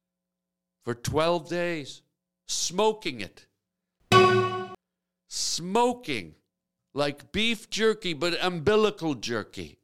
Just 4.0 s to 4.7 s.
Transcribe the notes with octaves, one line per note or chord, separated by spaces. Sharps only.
F#4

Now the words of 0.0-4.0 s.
for 12 days. smoking it.